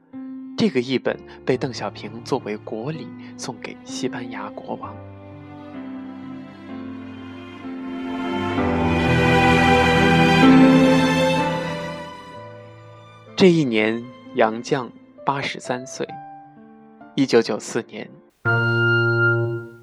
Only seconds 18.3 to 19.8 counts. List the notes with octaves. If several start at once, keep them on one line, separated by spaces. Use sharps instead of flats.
A#2 F6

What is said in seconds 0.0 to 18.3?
这个译本被邓小平作为国礼送给西班牙国王。这一年，杨绛八十三岁。一九九四年，